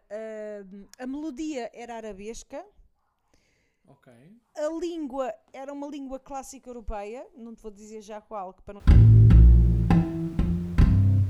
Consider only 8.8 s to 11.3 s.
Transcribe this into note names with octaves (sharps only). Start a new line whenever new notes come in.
A1 D#2
A#1 E3
E3
F2
G2 C3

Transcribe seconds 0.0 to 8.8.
eh, a melodia era arabesca, Ok. a língua era uma língua clássica europeia, não te vou dizer já qual, para não